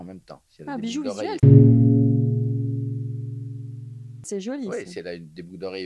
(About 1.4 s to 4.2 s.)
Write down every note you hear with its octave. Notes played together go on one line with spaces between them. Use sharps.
A#2 C#3